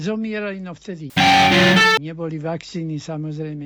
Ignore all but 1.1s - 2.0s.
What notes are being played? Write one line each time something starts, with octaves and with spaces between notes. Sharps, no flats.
F#2 G5
F#3 F4
A4